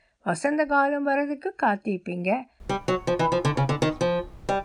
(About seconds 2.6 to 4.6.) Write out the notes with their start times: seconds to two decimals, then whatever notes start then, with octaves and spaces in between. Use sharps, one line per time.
2.69 G3
2.88 F#3
3.07 F3
3.19 E3
3.32 F3
3.45 D3
3.57 C#3
3.69 D3
3.82 D#3
4.01 F3
4.49 G3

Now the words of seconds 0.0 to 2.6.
வசந்த காலம் வர்றதுக்கு காத்திருப்பீங்க.